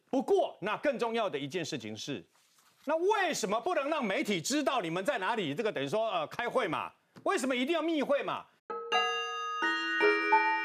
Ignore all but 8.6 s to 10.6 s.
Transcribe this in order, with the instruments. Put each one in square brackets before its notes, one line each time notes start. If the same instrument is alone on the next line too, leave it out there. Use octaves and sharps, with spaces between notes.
[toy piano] A#4
[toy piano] A#4 F#5 [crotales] D#6 G#6 F7
[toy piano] E4 [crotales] F#6 A#6
[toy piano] E4 G#4 B4 [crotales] D7
[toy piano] A5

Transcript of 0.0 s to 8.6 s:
不过，那更重要的一件事情是。那为什么不能让媒体知道你们在哪里？这个等于说呃开会嘛，为什么一定要密会嘛？